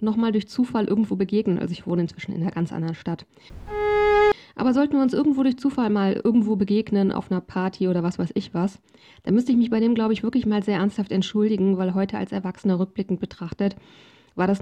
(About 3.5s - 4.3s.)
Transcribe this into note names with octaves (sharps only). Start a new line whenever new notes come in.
G#4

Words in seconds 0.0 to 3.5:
nochmal durch Zufall irgendwo begegnen. Also ich wohne inzwischen in einer ganz anderen Stadt.